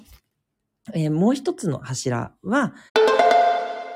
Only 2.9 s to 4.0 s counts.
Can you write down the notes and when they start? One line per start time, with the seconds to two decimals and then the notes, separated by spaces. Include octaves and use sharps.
2.96 A4
3.07 C5
3.19 F5
3.31 F5